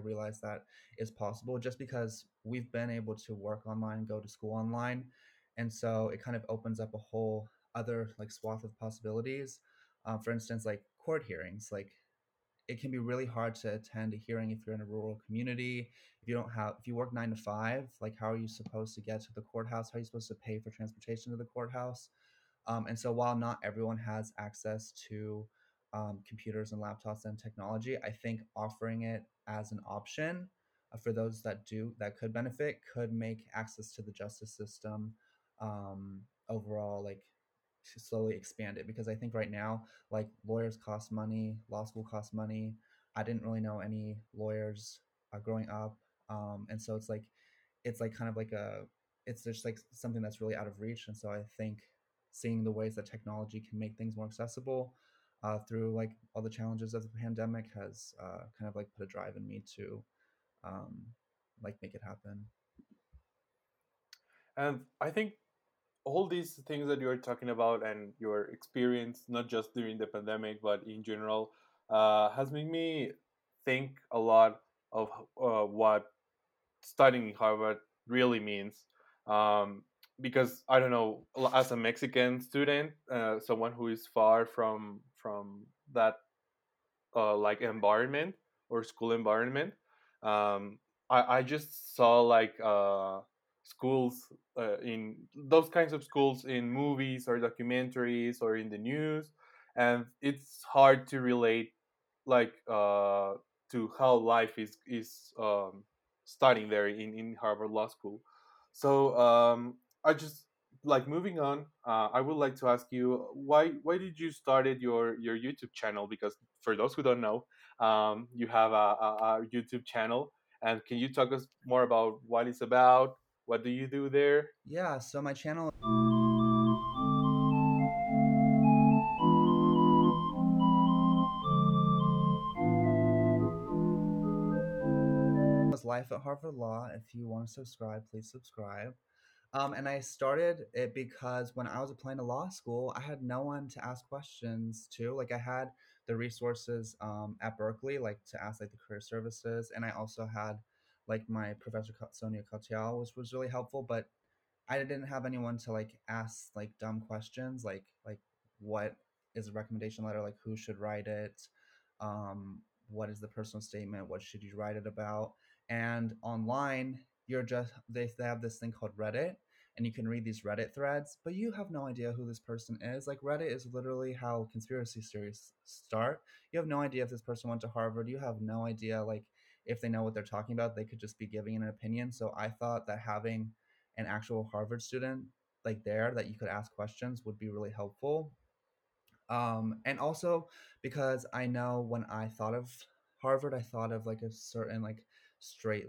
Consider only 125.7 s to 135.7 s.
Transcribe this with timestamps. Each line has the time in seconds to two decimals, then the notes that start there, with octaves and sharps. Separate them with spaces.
125.83 B2 A3 E4 D6
126.11 C6
126.39 D6
126.67 C6
126.95 D3 G#3 C4 D6
127.23 C6
127.52 A5
127.79 F5
128.07 D3 A3 C4
128.63 G#5
128.92 A5
129.19 E3 G#3 B3 D4 F4 B5
129.47 C6
129.75 B5
130.03 C6
130.32 F3 G#3 C4
130.60 B5
130.87 C6
131.16 C6
131.44 D3 F3 G#3 D6
131.72 D6
132.00 C6
132.56 A2 E3 B3 D4 F4 F5
132.84 E5
133.41 G#4
133.68 E3 G#3 D4 F4
134.24 G#4
134.53 C5
134.81 D3 G#3 C4 E4
135.36 D5